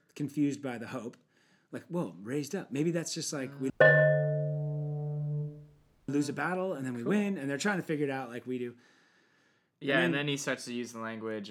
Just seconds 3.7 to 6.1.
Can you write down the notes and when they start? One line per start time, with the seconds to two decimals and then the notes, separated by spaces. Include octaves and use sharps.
3.80 D3 C5 D#5